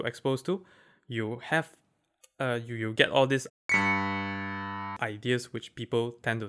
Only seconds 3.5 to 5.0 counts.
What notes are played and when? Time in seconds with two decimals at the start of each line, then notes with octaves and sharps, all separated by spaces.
3.69 G2 B6 C#7